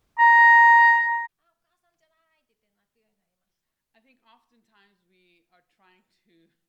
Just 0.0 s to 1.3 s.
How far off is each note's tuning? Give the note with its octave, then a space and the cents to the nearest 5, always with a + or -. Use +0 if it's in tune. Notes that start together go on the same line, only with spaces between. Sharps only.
A#5 +5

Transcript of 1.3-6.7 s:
あお母さんじゃないって言って泣くようになりました I think oftentimes we are trying to